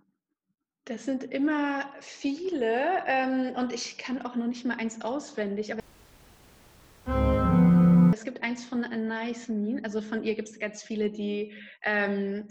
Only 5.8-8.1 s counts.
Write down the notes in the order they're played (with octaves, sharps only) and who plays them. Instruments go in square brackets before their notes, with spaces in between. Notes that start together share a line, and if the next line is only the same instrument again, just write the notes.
[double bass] G#1 C4 [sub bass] C#2
[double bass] D3 B3 [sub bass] F3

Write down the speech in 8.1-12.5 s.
es gibt eins von Anais Nin, also von ihr gibt es ganz viele, die ähm,